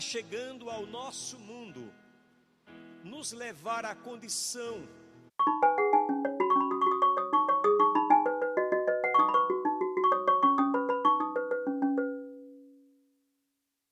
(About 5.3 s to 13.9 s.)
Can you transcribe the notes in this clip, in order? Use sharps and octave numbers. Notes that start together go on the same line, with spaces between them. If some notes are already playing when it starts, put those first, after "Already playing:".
C#6
D#4 B5
B4 G#5
G#4 F#5
D#4 G#5
C#4
C#5
F#4 B5
C#6
C#4 B5
F#4 D#6
C#6
F#4
D#6
C#5 C#6
C#5 D#6
D#4 C#6
C#5 C#6
G#4 D#6
D#4 C#6
D#4 B5
D#4 G#5
B4
B4
F#4 D#5
F#4 D#5
B4 D#5
B4 F#5
C#6
D#4 D#6
B5
B4 C#6
F#4
D#4
F#4
F#4
C#6
C#5 D#6
C#5 C#6
C#4 C#6
C#4 D#6
B4 B5
B4 B5
D#4 C#6
D#4 D#6
B4
B4
C#4
C#4
B4